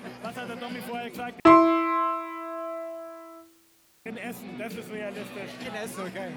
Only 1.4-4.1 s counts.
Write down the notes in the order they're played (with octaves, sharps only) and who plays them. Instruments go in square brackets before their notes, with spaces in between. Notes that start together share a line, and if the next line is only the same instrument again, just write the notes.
[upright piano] E4 C6